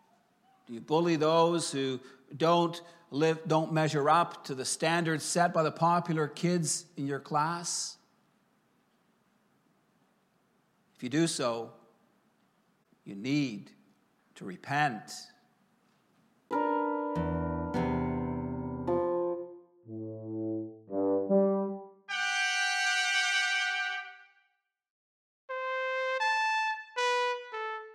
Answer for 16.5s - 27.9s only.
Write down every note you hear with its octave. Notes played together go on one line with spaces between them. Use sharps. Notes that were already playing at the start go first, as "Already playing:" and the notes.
D4 A#4 B4
E2
E2 C3 B3
F3
A2
G2
G3
G4 F#5 G5
C5
A5
B4
A4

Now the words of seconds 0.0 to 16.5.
Do you bully those who don't live, don't measure up to the standards set by the popular kids in your class? If you do so, you need to repent.